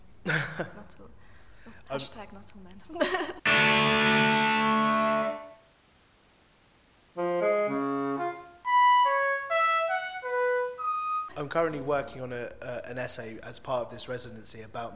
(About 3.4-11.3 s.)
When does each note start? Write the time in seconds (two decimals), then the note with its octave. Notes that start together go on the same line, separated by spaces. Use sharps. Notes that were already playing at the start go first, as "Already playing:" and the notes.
3.47 A3 D4
7.17 F3
7.41 G#3
7.68 C#3
8.18 F4
8.66 B5
9.05 C#5
9.51 E5
9.89 F#5
10.24 B4
10.80 D#6